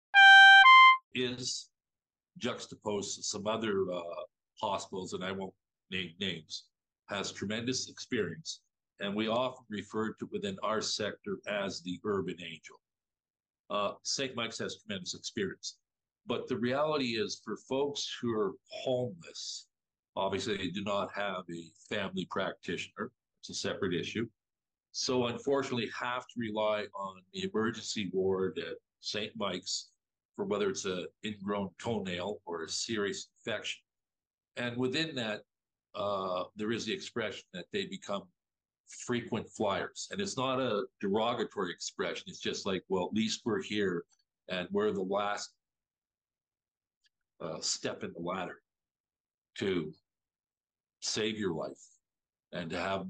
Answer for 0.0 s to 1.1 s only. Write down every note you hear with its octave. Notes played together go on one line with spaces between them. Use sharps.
G5
C6